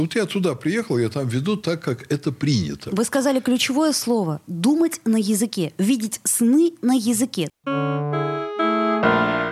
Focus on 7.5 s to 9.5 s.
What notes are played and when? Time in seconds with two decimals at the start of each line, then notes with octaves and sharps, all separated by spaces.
7.66 D3 C#4
8.13 E4 G#4
8.59 A3 E4
9.03 A#1 D4 E4 F4 A#4